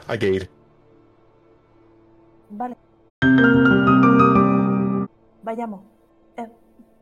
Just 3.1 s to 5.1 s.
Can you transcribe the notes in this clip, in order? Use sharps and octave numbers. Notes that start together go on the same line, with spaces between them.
C3 G6
A#3 G6
F6
C3
F6
G3
C3 D#6
A#3 D6
C3 D#6
G3 D6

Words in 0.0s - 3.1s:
Hay que ir. Vale,